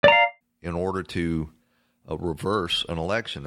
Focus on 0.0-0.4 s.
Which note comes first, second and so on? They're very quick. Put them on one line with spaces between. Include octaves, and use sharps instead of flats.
D5 A#5 F5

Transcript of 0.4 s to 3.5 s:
in order to uh, reverse an election.